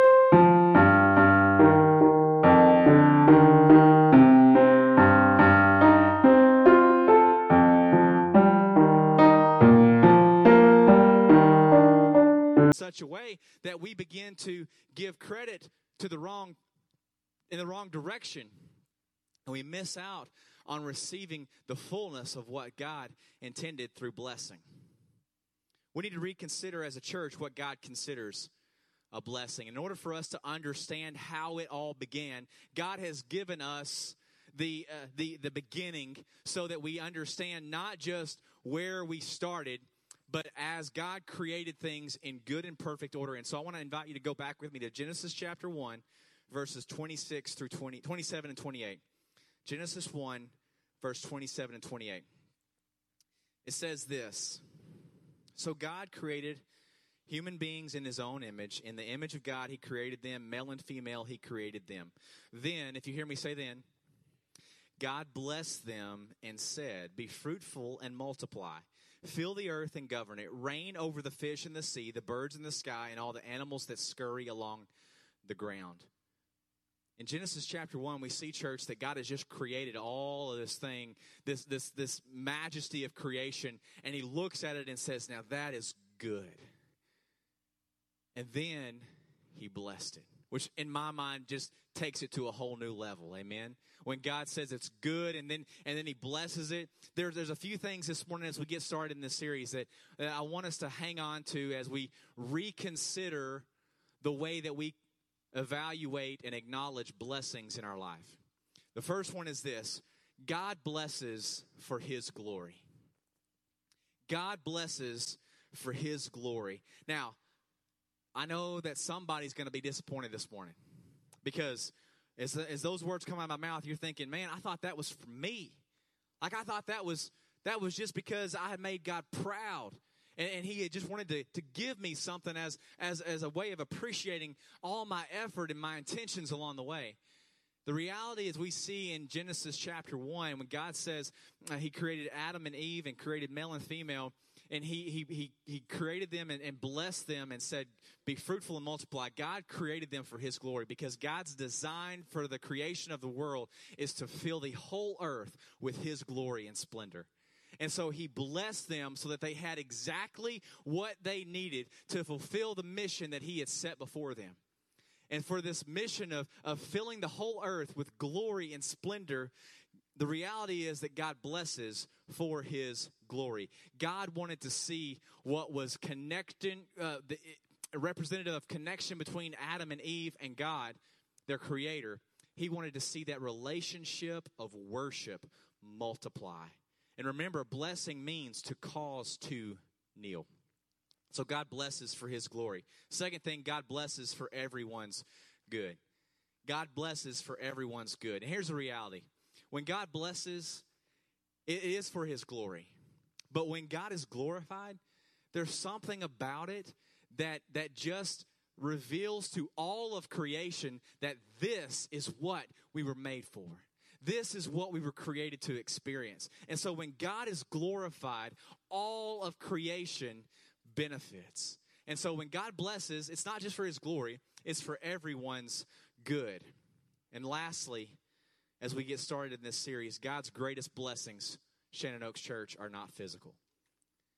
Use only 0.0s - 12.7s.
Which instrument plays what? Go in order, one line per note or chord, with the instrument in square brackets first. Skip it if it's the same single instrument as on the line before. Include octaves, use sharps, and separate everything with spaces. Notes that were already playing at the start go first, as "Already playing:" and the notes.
Already playing: [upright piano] C5
F3
G2
G2
D#3
D#3
F2
D3
D#3
D#3
C3
C4
G2
G2
D#4
C4
F4
A4
F2
F3
G3
D#3
D#4
A#2
F3
A#3
G3
D#3
D4
D4
D3